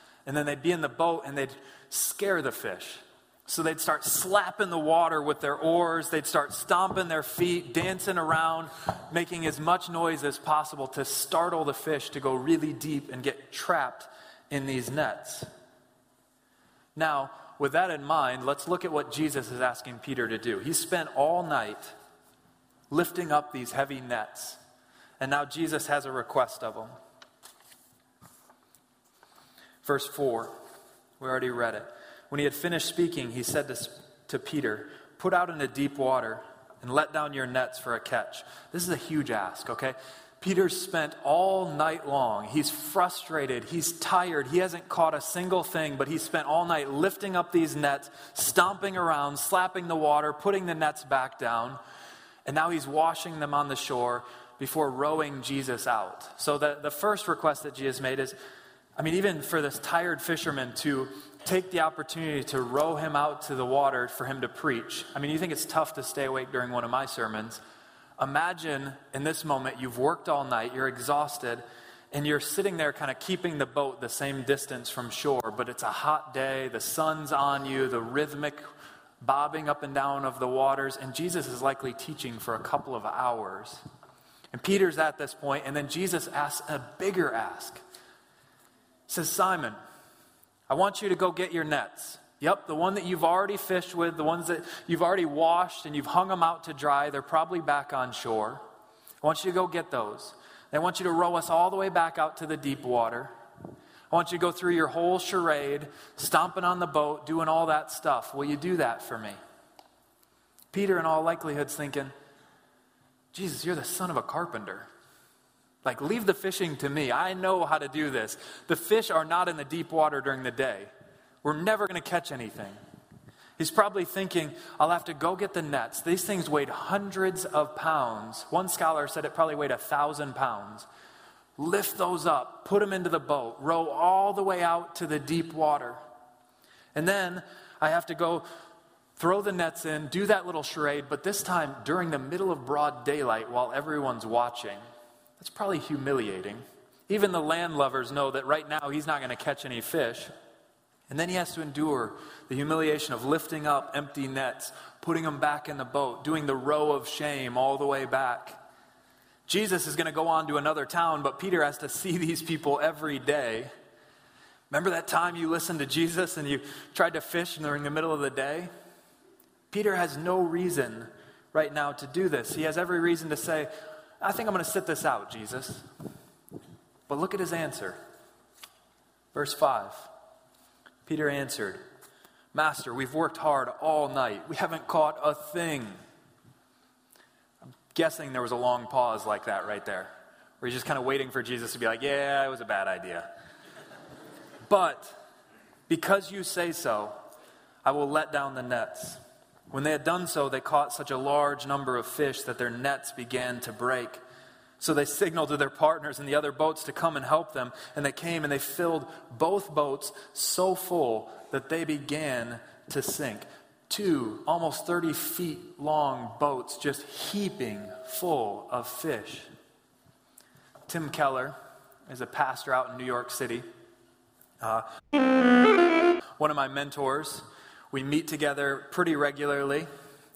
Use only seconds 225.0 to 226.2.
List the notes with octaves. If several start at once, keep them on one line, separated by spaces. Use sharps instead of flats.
D4
C4
B3
A4
G4
F4
E4
F4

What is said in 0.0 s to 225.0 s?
and then they'd be in the boat and they'd scare the fish. So they'd start slapping the water with their oars, they'd start stomping their feet, dancing around, making as much noise as possible to startle the fish to go really deep and get trapped in these nets. Now, with that in mind, let's look at what Jesus is asking Peter to do. He spent all night lifting up these heavy nets, and now Jesus has a request of him. Verse 4, we already read it. When he had finished speaking, he said to, to Peter, Put out into deep water and let down your nets for a catch. This is a huge ask, okay? Peter spent all night long. He's frustrated. He's tired. He hasn't caught a single thing, but he spent all night lifting up these nets, stomping around, slapping the water, putting the nets back down. And now he's washing them on the shore before rowing Jesus out. So the, the first request that Jesus made is I mean, even for this tired fisherman to take the opportunity to row him out to the water for him to preach. I mean, you think it's tough to stay awake during one of my sermons. Imagine in this moment you've worked all night, you're exhausted, and you're sitting there kind of keeping the boat the same distance from shore, but it's a hot day, the sun's on you, the rhythmic bobbing up and down of the waters, and Jesus is likely teaching for a couple of hours. And Peter's at this point, and then Jesus asks a bigger ask. Says, Simon, I want you to go get your nets. Yep, the one that you've already fished with, the ones that you've already washed and you've hung them out to dry, they're probably back on shore. I want you to go get those. I want you to row us all the way back out to the deep water. I want you to go through your whole charade, stomping on the boat, doing all that stuff. Will you do that for me? Peter, in all likelihood, is thinking, Jesus, you're the son of a carpenter. Like, leave the fishing to me. I know how to do this. The fish are not in the deep water during the day. We're never going to catch anything. He's probably thinking, I'll have to go get the nets. These things weighed hundreds of pounds. One scholar said it probably weighed a thousand pounds. Lift those up, put them into the boat, row all the way out to the deep water. And then I have to go throw the nets in, do that little charade, but this time during the middle of broad daylight while everyone's watching. That's probably humiliating. Even the land landlubbers know that right now he's not going to catch any fish. And then he has to endure the humiliation of lifting up empty nets, putting them back in the boat, doing the row of shame all the way back. Jesus is going to go on to another town, but Peter has to see these people every day. Remember that time you listened to Jesus and you tried to fish during the middle of the day? Peter has no reason right now to do this. He has every reason to say, I think I'm going to sit this out, Jesus. But look at his answer. Verse 5. Peter answered, Master, we've worked hard all night. We haven't caught a thing. I'm guessing there was a long pause like that right there, where he's just kind of waiting for Jesus to be like, Yeah, it was a bad idea. but because you say so, I will let down the nets. When they had done so, they caught such a large number of fish that their nets began to break. So they signaled to their partners in the other boats to come and help them. And they came and they filled both boats so full that they began to sink. Two almost 30 feet long boats just heaping full of fish. Tim Keller is a pastor out in New York City. Uh,